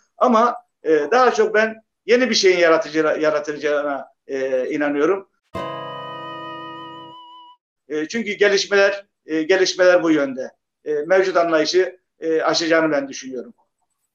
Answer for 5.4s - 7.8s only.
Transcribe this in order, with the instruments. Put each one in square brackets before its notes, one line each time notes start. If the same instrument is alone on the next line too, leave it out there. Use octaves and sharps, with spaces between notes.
[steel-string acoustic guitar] G#2 C#3 E3 [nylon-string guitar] E4 C5 [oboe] D#5 [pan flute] B5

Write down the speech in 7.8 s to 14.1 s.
E, çünkü gelişmeler e, gelişmeler bu yönde. E, mevcut anlayışı e, aşacağını ben düşünüyorum.